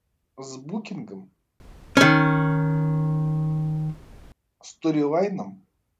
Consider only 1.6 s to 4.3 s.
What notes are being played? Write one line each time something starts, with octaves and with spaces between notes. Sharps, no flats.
D#3 C#4